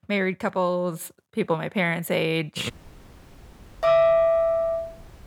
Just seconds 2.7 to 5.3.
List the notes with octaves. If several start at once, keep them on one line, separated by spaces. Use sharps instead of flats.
E5 D6 E6